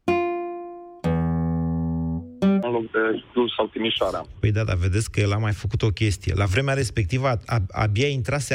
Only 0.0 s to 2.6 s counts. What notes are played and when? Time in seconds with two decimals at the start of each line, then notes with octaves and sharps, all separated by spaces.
0.08 F4
1.04 E2
2.42 G3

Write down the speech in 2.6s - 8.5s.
în loc de Cluj sau Timișoara. Păi da, dar vedeți că el a mai făcut o chestie. La vremea respectivă a, a, abia intrase